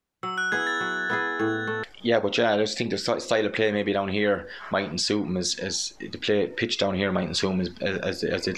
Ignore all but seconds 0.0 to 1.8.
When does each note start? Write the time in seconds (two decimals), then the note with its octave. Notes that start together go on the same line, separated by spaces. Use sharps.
0.23 F#3 E6
0.38 F#6
0.52 B3 E4 G#4 G#6
0.67 A6
0.81 F#3
1.10 B3 E4 G#4
1.39 A2 G#6
1.67 A3